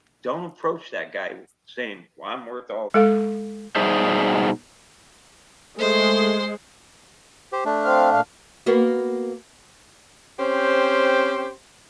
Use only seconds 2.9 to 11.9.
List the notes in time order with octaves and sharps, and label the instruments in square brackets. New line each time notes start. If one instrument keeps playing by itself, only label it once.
[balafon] G#3 A4 F5
[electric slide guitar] B2 G3 D#4 G#4 C5 E5
[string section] G#3 [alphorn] A3 [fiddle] C5 C6
[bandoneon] G4 C5
A3 D4
[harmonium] C4 F5
A#2 F5
[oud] A#3 B3 F#4
[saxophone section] C4 C#4 G4 C5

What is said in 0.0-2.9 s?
don't approach that guy saying, "Well, I'm worth all